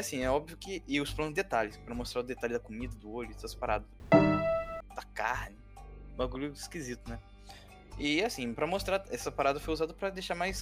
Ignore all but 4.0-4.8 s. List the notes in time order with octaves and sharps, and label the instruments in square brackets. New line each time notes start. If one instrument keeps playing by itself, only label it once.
[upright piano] G#2 D#3 G3 E5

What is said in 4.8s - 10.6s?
da carne. Bagulho esquisito, né? E assim, pra mostrar, essa parada foi usada pra deixar mais